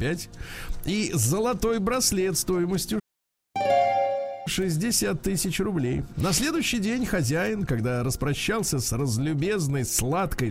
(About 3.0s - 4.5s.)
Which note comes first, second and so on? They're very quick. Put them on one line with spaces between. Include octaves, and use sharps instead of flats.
G5 D5 C#5 F5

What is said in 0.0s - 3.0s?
5, и золотой браслет стоимостью